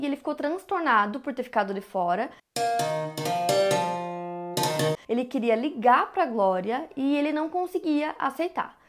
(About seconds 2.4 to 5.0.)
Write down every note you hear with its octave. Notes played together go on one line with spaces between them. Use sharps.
A#3
D#3
D#3
F3
G3
F3
F3
D#3
D#3